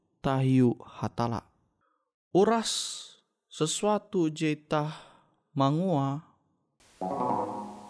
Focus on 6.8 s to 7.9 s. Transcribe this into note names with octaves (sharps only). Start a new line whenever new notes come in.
F#2
C#3
B2
G#2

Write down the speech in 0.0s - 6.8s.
tahiu hatala. Uras sesuatu jeta mangua